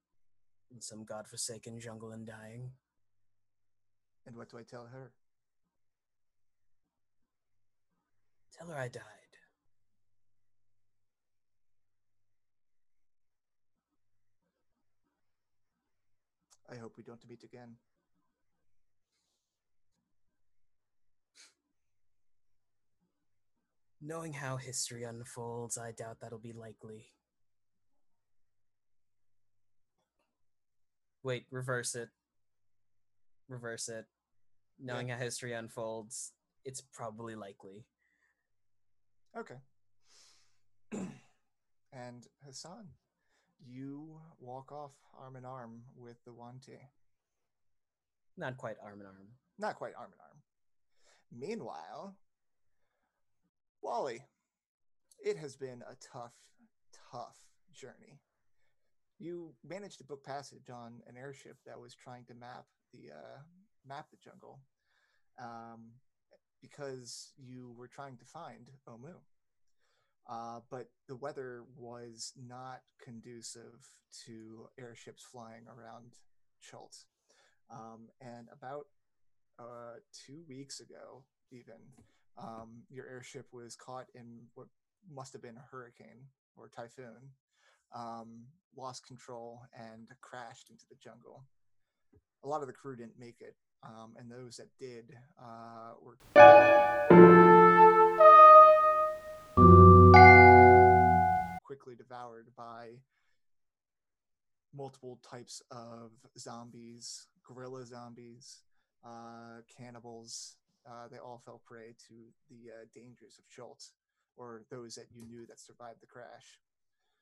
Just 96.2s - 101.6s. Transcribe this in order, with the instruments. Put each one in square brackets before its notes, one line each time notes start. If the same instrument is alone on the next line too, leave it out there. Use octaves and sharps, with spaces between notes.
[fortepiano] D5 F#5 G#5
[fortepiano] F3 [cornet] A4
[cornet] D#5
[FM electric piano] F#2 F3 [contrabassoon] B2 [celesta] D6
[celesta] F5 G#5 [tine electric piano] F#5 C7